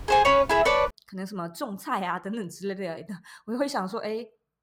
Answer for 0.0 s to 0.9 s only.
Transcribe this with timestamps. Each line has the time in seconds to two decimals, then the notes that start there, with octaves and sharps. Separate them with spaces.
0.08 G#4 C5 G#5
0.25 C#4 B4 C#5
0.49 E4 G#4 E5
0.65 B4 C#5 D5 A5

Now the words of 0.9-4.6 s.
可能什么种菜啊等等之类的，我就会想说，哎，